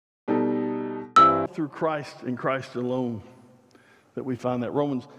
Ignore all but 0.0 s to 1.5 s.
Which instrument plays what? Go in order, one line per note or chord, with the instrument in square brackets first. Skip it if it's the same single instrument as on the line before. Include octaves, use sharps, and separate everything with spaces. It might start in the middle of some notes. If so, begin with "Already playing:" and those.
[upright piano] B2 G3 D#4 A4
[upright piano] G2 E3 G3 C4 E4 [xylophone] E6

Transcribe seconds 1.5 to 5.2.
through Christ and Christ alone that we find that. Romans